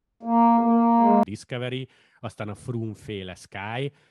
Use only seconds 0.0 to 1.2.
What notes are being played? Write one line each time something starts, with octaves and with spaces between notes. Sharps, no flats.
A#3
A#3
G#3